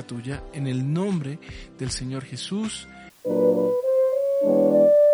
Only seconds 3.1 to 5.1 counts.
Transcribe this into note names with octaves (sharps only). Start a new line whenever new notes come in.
A#2 F#3 A#3 D4 B4
B4
C5
C#5
E3 G#3 B3 D4
D5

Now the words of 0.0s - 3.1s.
tuya en el nombre del Señor Jesús.